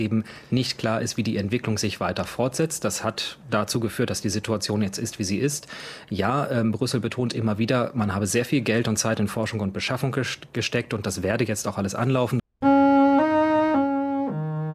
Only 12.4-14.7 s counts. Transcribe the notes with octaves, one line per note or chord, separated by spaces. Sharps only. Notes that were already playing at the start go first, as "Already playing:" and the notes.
C#4
D#4
C#4
D#3